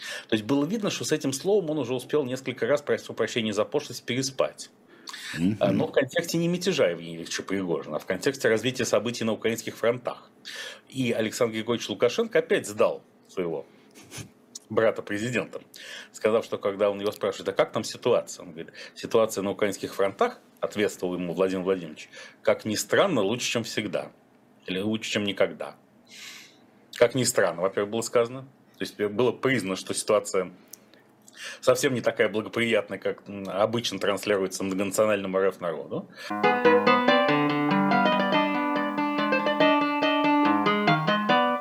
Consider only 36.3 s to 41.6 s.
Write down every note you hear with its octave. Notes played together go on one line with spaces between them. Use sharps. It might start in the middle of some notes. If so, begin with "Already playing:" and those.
Already playing: G#2
B3 G#4
G#2 B4
B3 C5
C4 D5
D3
D3
G3
B3 F5
D#5
G3
D5
D4 D#5
B3
G#3 D5
D4
G#3 D5
C5
D4
D5
D4 D#5
D4
D4 D#5
D4
G#2
G#3
D#3 F5
G#3 D#5
B3 D5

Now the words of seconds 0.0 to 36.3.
То есть было видно, что с этим словом он уже успел несколько раз, прошу прощения за пошлость, переспать. Mm-hmm. Но в контексте не мятежа Евгения Ильича Пригожина, а в контексте развития событий на украинских фронтах. И Александр Григорьевич Лукашенко опять сдал своего брата президента, сказав, что когда он его спрашивает, а как там ситуация? Он говорит, ситуация на украинских фронтах, ответствовал ему Владимир Владимирович, как ни странно, лучше, чем всегда. Или лучше, чем никогда. Как ни странно, во-первых, было сказано. То есть было признано, что ситуация совсем не такая благоприятная, как обычно транслируется многонациональному РФ народу.